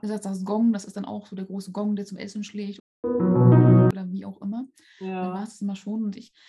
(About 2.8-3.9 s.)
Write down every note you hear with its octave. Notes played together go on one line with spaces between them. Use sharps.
B3
F#3
B2
D#4
F#3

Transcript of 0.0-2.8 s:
das, das Gong, das ist dann auch so der große Gong, der zum Essen schlägt